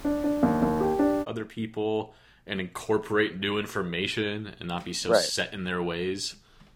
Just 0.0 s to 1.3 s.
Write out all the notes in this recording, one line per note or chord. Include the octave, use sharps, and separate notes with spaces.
D4
D4
D#2
D#2
G4
D4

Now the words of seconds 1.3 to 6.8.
other people and incorporate new information and not be so Right. set in their ways.